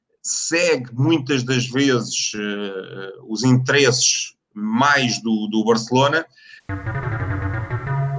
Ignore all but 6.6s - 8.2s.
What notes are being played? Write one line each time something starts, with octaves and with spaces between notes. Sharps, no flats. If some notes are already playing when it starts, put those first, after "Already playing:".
G2
A2
C#3
B2
A2
F#2
G2
G2
A2
B2
C#3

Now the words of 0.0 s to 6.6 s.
segue muitas das vezes os interesses mais do, do Barcelona